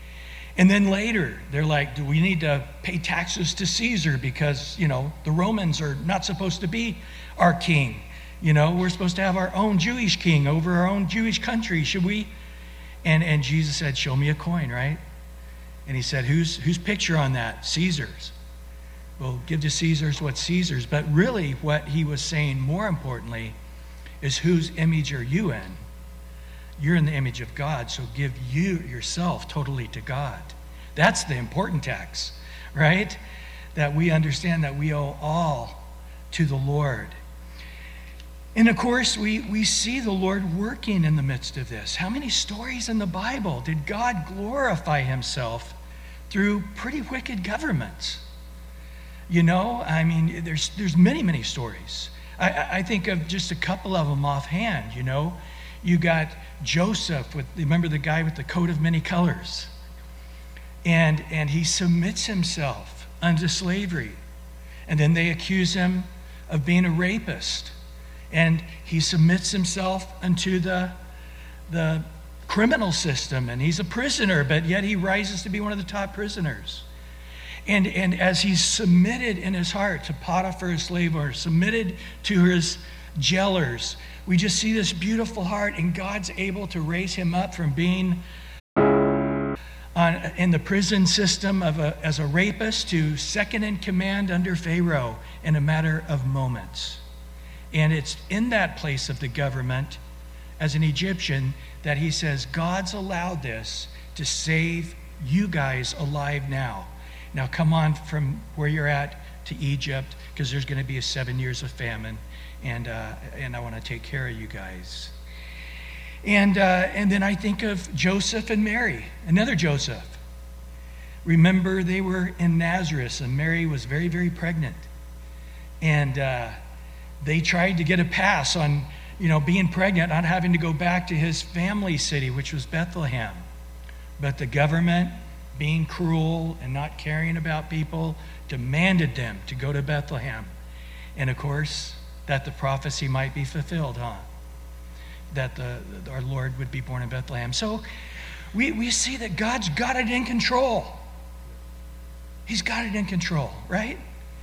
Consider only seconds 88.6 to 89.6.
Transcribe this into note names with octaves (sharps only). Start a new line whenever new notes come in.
C#2 C#3 G#3 C#4 E4